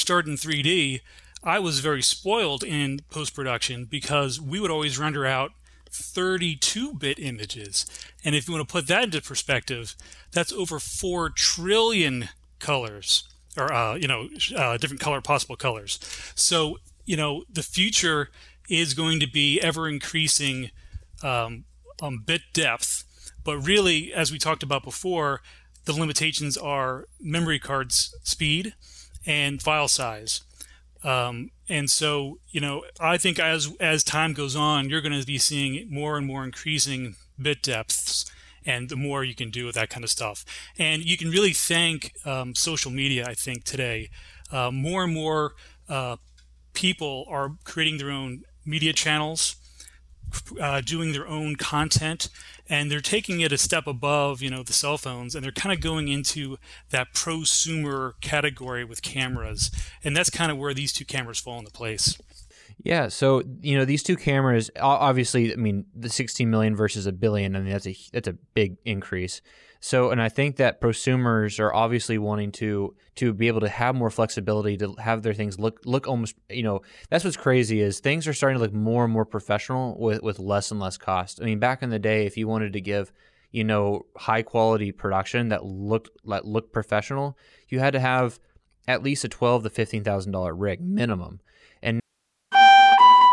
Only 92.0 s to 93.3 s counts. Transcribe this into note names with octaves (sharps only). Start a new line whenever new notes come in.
G5
B5